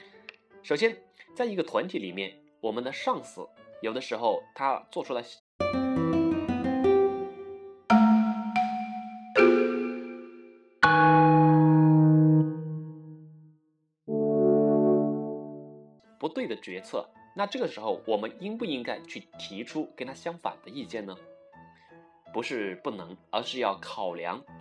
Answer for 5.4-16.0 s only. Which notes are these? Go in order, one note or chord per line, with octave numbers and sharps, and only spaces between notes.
D5
C4
E3
E4
D#4
B3
C4
G4
G#3 A3 F#5 A#5
F#5
B3 F4 F#4 G#4 A4 C5
D#3 B4 G#5 C#6 F#6
D3 A3 F#4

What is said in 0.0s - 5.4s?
首先，在一个团体里面，我们的上司有的时候他做出了